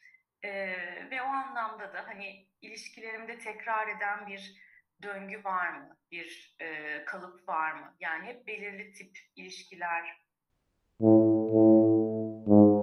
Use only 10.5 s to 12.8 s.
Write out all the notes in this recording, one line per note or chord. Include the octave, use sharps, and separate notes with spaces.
A2
A2
G#2